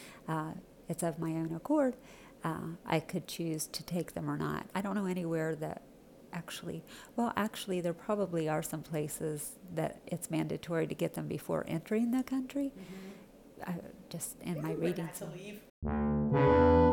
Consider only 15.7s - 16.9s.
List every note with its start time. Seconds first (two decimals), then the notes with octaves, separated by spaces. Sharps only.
15.83 D2
16.32 C#3 D4 B4
16.47 E2